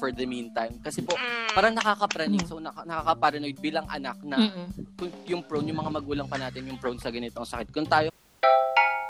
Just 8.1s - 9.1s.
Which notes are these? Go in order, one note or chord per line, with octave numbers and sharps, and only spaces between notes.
C5 E5 G5 E6
G#5 A#5 F6 B6 C#7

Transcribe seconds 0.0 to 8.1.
for the meantime. Kasi po, parang nakakapraning. So, naka, nakaka-paranoid bilang anak na kung yung prone, yung mga magulang pa natin yung prone sa ganitong sakit. Kung tayo